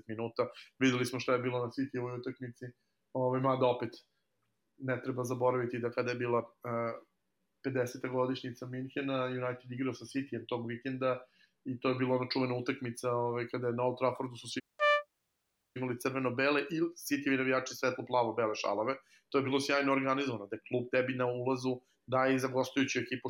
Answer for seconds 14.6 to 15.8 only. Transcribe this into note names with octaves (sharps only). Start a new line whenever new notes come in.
D5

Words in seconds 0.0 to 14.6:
minuta. Videli smo šta je bilo na City ovoj utakmici, ovaj, mada opet ne treba zaboraviti da kada je bila uh, 50. godišnjica Minhena, United igrao sa Cityjem tog vikenda i to je bila ona čuvena utakmica ovaj, kada je na Old Traffordu su svi